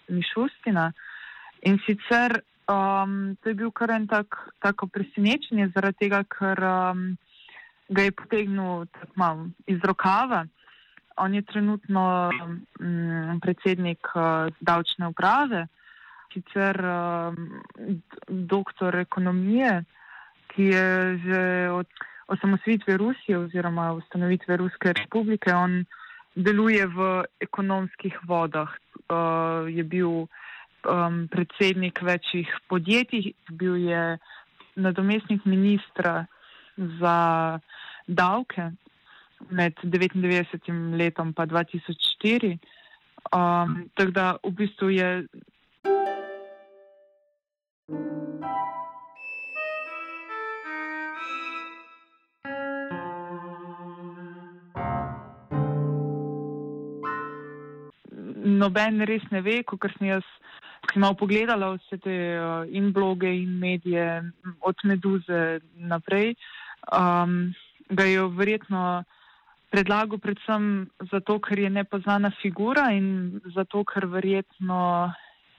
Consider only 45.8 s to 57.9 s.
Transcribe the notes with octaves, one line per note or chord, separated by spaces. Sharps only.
E4 G4
D5
D#3 C4 D4
E5 G5 B5 E6
E7
D#5
E4
A4 D7
D#4
E4 D#6 E6
C#4
F3
E1 C#2
D3 G#3 C4
C6 D6 E6 F#6 A6 A#6